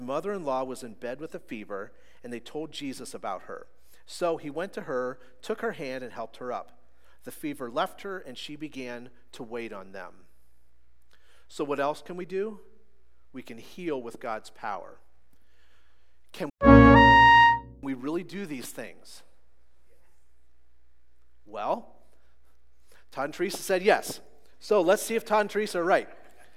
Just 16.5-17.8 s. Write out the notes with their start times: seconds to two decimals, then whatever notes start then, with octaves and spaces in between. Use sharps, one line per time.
16.63 B1 A#2 A#3 C#4 C#5
16.96 A#5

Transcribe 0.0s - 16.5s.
mother in law was in bed with a fever, and they told Jesus about her. So he went to her, took her hand, and helped her up. The fever left her, and she began to wait on them. So, what else can we do? We can heal with God's power. Can